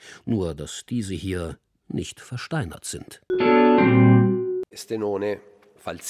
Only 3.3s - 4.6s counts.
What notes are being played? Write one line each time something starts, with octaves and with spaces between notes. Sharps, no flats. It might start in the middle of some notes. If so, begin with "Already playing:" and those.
Already playing: F#4
B3 D4 F4 A4 C#5
A#2 G3 C4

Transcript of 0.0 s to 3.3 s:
Nur, dass diese hier nicht versteinert sind.